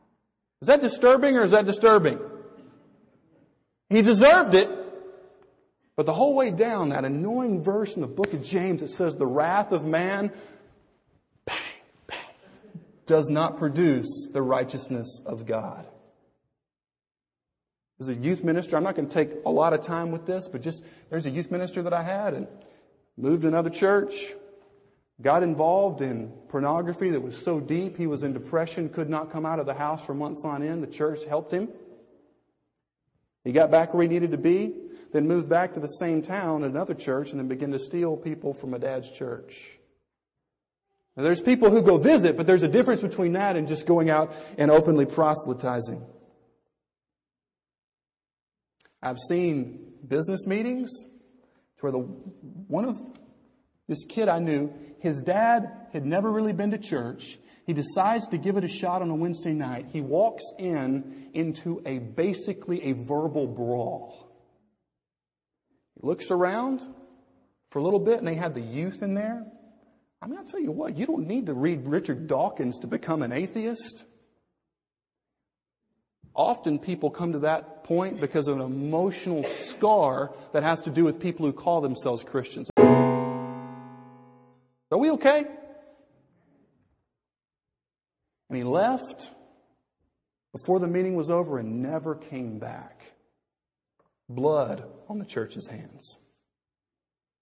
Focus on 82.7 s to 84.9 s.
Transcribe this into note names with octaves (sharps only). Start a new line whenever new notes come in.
C3 B3 G#4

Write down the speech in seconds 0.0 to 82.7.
Is that disturbing or is that disturbing? He deserved it. But the whole way down, that annoying verse in the book of James that says the wrath of man bang, bang, does not produce the righteousness of God. As a youth minister, I'm not going to take a lot of time with this, but just, there's a youth minister that I had and moved to another church, got involved in pornography that was so deep he was in depression, could not come out of the house for months on end. The church helped him. He got back where he needed to be, then moved back to the same town at another church and then began to steal people from a dad's church. Now, there's people who go visit, but there's a difference between that and just going out and openly proselytizing. I've seen business meetings where the, one of this kid I knew, his dad had never really been to church. He decides to give it a shot on a Wednesday night. He walks in into a basically a verbal brawl. He looks around for a little bit and they had the youth in there. I mean, I'll tell you what, you don't need to read Richard Dawkins to become an atheist. Often people come to that point because of an emotional scar that has to do with people who call themselves Christians.